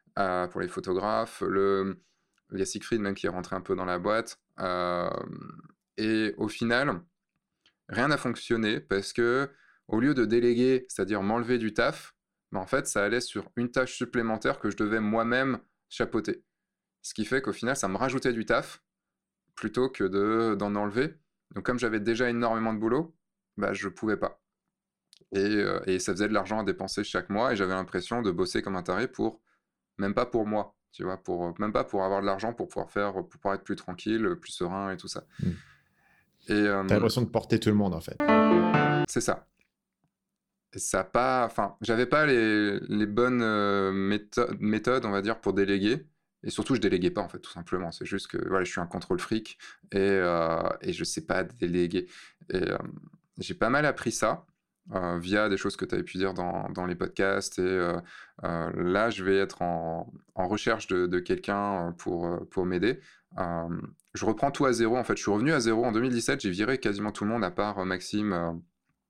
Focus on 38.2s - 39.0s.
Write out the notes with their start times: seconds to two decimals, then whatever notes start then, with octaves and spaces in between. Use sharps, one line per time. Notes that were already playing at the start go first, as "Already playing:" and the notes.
Already playing: D4
38.28 A3
38.51 F3
38.74 D3